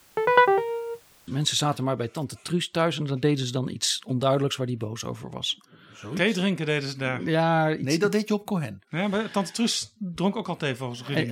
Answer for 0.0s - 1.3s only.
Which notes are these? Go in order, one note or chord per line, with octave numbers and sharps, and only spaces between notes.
A4
B4
B4
G4
A#4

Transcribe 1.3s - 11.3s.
Mensen zaten maar bij Tante Truus thuis en dan deden ze dan iets onduidelijks waar die boos over was. Thee drinken deden ze daar. Ja, iets- Nee, dat deed je op Cohen. Ja, maar Tante Truus dronk ook al thee volgens Ruding.